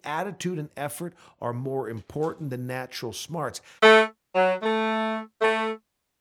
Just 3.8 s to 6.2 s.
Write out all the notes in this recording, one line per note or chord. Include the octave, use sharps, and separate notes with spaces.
A3
F#3
A3
A3